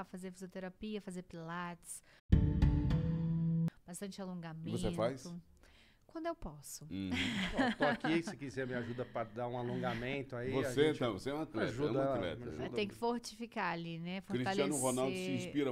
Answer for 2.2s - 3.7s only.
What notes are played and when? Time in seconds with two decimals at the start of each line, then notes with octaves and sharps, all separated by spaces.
2.32 D3
2.62 D3
2.90 E3